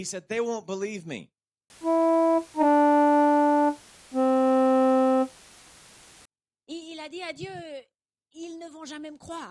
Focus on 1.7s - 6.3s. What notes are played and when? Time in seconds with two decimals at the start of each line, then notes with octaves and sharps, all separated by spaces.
1.83 E4
2.57 D#4
2.61 D4
4.14 C4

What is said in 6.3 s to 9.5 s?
il, il a dit à Dieu, ils ne vont jamais me croire.